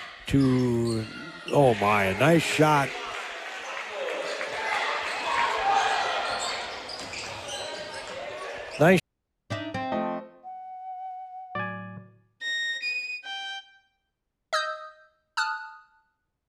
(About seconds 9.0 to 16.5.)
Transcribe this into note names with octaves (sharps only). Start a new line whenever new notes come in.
D4 D#4 E5
C4
F3 A3 D#5
F#5
A2 F#3 D5 G#5
A#6
D#7
G5
D#5 D#6 E6 G6
A5 D#6 F6 F#6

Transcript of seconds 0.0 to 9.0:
to, oh my, a nice shot. Nice